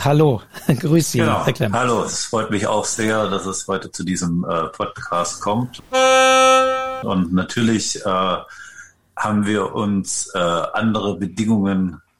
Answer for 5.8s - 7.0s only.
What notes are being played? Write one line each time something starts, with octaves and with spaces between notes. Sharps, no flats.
C4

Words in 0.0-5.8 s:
Hallo, grüß Sie, genau. Herr Klemm. Hallo, es freut mich auch sehr, dass es heute zu diesem äh, Podcast kommt.